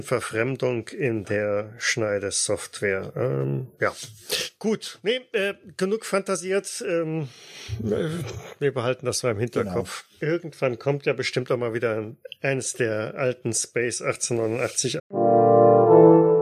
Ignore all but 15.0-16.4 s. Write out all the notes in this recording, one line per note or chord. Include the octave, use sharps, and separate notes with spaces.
A#2 D3 G3 F4
E3 A4